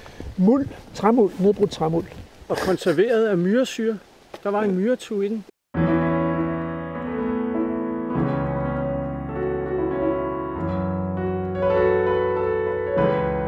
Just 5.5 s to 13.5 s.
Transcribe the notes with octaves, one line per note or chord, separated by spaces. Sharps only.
E2 E3 C#4
E4
C#4
E4
B3
A3
B3
E4
B3
C#2 C#3 E3 C#4
C#4
B3
C#4
C#4
A4
F#4
F#4
E4
C#4
E4
F#2 E3
F#4
C#5
B4
A4
F#4
B4
A4
B4
C#5
C#2 C#3 E3 B4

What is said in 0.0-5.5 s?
muld, træmuld, nedbrudt træmuld. Og konserveret af myresyre. Der var en myretue i den.